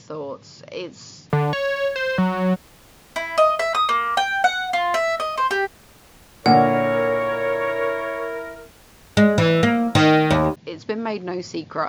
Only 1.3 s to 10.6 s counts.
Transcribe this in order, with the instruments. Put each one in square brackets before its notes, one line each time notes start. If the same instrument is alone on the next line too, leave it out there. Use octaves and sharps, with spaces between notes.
[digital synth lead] D3
C#5
C5
F#3
[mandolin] E4
D#5
E5
D#6
A#3
G5
F#5
F4
E5
D#5
C5
G4
[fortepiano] A#2 D3 [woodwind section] E4 A#4 [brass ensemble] C#5 [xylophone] F#5
[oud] G#3
E3
A#3
D#3
D#2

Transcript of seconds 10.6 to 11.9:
it's been made no secret.